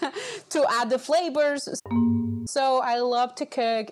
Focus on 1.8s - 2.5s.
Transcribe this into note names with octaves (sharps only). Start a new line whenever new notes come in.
G2
A#3
G#2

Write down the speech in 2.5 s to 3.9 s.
So i love to cook.